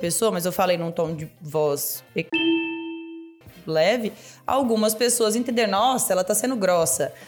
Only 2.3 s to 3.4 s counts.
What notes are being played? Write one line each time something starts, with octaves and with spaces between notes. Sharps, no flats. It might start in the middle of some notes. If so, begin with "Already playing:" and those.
E4 E7 G7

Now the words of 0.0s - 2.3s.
pessoa, mas eu falei num tom de voz